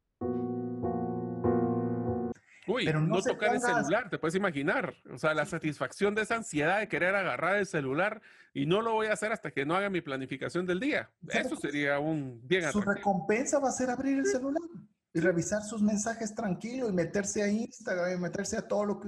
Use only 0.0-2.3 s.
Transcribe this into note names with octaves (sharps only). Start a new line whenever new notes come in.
A#2 F3 B3 F#4
A#2 F3 B3 F#4
A#2 F3 B3 F#4
A#2 F3 B3 F#4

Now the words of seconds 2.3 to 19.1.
Uy, Pero no, tocar el celular, te puedes imaginar. O sea, la satisfacción de esa ansiedad de querer agarrar el celular y no lo voy a hacer hasta que no haga mi planificación del día. Eso sería un bien Su recompensa va a ser abrir el celular y revisar sus mensajes tranquilo y meterse a Instagram y meterse a todo lo que